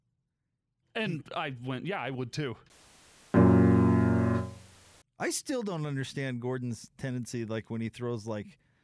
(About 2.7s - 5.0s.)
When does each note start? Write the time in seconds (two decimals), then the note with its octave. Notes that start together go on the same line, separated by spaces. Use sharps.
3.34 F#2 A#2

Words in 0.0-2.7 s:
And I went, yeah, I would too.